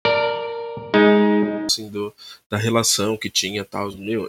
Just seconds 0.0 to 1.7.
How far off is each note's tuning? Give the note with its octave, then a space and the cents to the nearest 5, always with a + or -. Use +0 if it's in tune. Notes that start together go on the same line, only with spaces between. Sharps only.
A#4 +0 D5 +0 A5 +30
G#3 +0 D#4 +20